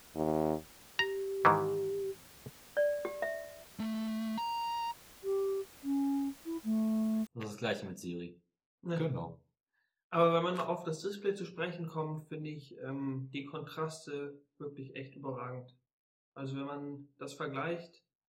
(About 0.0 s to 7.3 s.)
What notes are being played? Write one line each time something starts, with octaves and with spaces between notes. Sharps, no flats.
D#2
G4 A#5
G#2 D#3 E3
D5
G4
E5
A3
A#5
G4
C#4
E4
A3